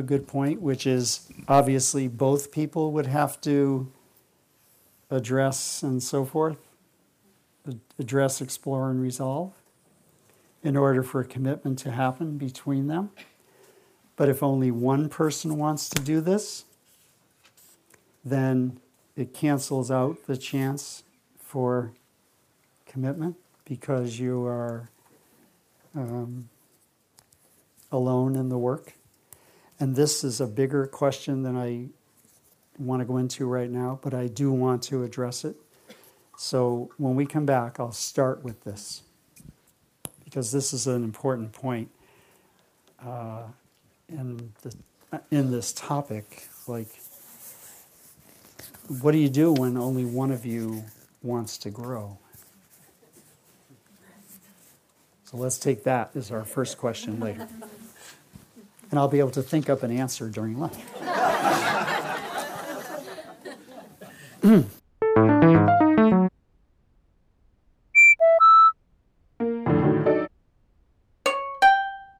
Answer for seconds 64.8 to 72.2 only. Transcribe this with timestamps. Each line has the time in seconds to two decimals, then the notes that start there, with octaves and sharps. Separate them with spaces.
65.02 A4
65.16 A2
65.29 D4
65.42 E3
65.55 G#2
65.68 F5
65.80 D#4
65.97 A3
66.12 F#3
67.95 D7
68.20 E5
68.40 E6
69.40 A#3
69.66 F2 A2 D3
69.82 A2 D3 D#3 F#3
70.05 F#3 D4 D#4 A4 D5
71.26 C#5
71.62 G5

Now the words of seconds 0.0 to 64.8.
a good point, which is obviously both people would have to address and so forth, address, explore, and resolve in order for a commitment to happen between them. But if only one person wants to do this, then it cancels out the chance for commitment because you are um, alone in the work. And this is a bigger question than I want to go into right now, but I do want to address it. So when we come back, I'll start with this because this is an important point uh, in, the, in this topic. Like, what do you do when only one of you wants to grow? So let's take that as our first question later and I'll be able to think up an answer during lunch.